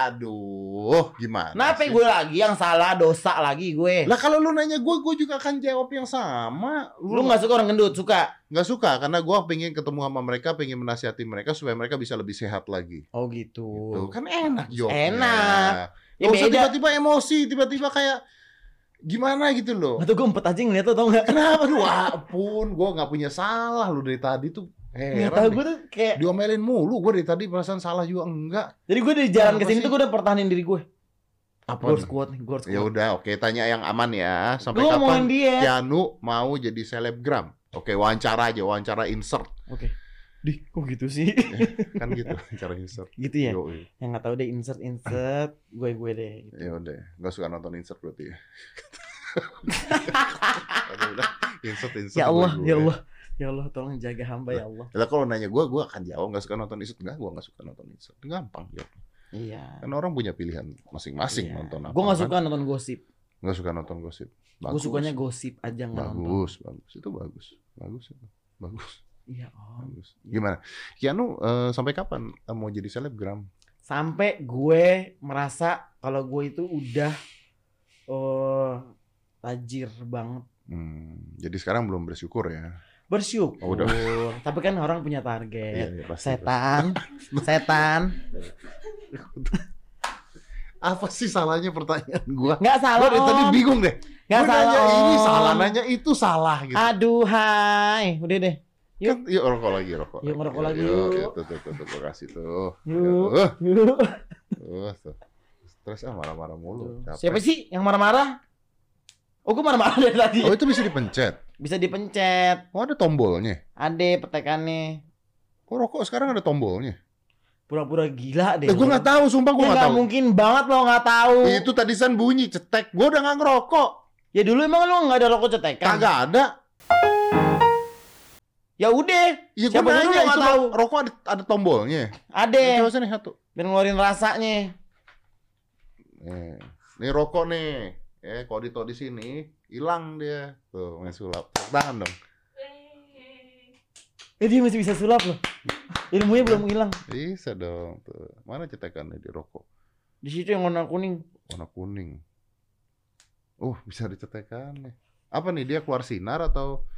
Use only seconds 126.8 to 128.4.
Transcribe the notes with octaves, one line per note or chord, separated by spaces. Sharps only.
F5
G#4 G#5
F2 D#3 G#3
A#4 A#5